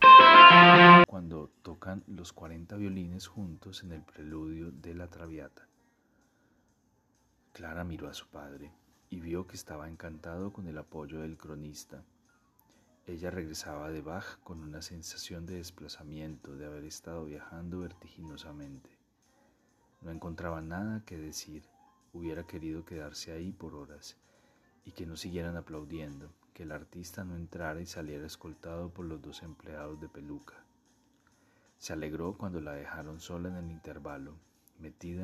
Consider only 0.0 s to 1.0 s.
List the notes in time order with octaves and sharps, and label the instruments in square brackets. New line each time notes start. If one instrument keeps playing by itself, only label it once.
[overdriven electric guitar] C5
E4
F4
F3
F3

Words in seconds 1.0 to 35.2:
cuando tocan los cuarenta violines juntos en el preludio de la Traviata. Clara miró a su padre y vio que estaba encantado con el apoyo del cronista. Ella regresaba de Bach con una sensación de desplazamiento, de haber estado viajando vertiginosamente. No encontraba nada que decir hubiera querido quedarse ahí por horas y que no siguieran aplaudiendo, que el artista no entrara y saliera escoltado por los dos empleados de peluca. Se alegró cuando la dejaron sola en el intervalo, metida